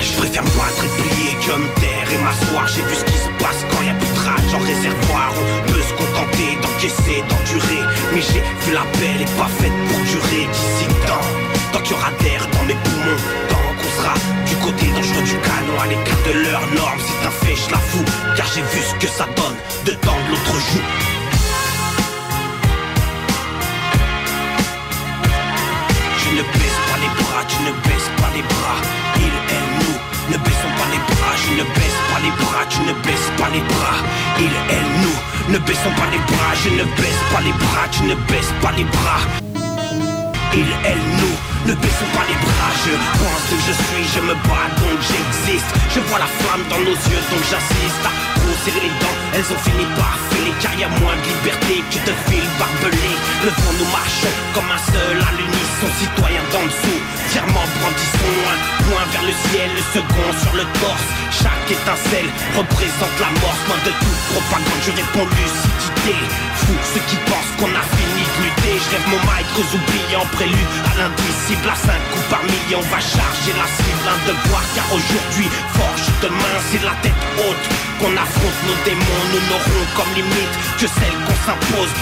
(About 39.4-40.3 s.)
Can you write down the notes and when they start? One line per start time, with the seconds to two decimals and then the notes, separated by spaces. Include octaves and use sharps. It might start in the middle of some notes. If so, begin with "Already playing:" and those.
Already playing: A#1 G#2 D#3 G#3
39.54 A#1 E4
39.77 D#4
39.89 G#2 D#3 G#3
40.00 E4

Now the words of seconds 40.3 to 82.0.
Il, elle, nous, ne baissons pas les bras. Je pense que je suis, je me bats donc j'existe. Je vois la flamme dans nos yeux donc j'insiste. À trop serrer les dents, elles ont fini par filer. Car y a moins de liberté que de fil barbelé. Le vent nous marchons comme un seul à l'unisson Citoyen d'en dessous, fièrement brandissons un point vers le ciel Le second sur le torse, chaque étincelle représente la mort Loin de toute propagande, je réponds lucidité Fou ceux qui pensent qu'on a fini de lutter Je rêve mon mic aux oubliés prélude à l'indicible À cinq coups par million, on va charger la cible Un devoir car aujourd'hui, forge demain C'est la tête haute qu'on affronte. Nos démons Nous n'aurons comme limite que celle qu'on s'impose.